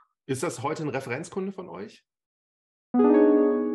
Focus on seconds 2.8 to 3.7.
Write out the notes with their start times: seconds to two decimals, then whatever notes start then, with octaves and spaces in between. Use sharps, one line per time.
2.94 B3
2.99 G#4
3.04 D4
3.09 D#4
3.14 C#5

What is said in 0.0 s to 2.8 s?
Ist das heute ein Referenzkunde von euch?